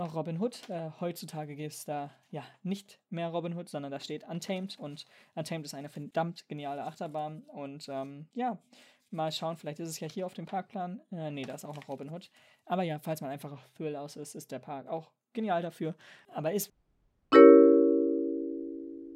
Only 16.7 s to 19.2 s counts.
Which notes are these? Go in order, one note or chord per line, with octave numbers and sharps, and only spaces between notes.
C#4 E4 G4 A#4 C#5